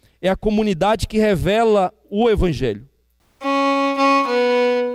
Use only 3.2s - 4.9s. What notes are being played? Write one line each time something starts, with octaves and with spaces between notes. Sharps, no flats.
C#4
C#4
B3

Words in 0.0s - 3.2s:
é a comunidade que revela o evangelho.